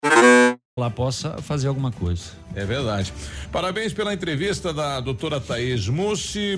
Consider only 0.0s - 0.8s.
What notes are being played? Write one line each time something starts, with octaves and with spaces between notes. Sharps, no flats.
D3
D#3
A#2
B2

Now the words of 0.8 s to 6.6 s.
lá possa fazer alguma coisa. É verdade. Parabéns pela entrevista da doutora Thaís Mussi.